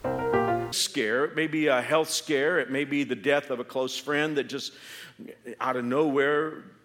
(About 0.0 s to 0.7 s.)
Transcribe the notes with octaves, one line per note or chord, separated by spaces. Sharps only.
C2 C4
A#4
A#2 G4
F4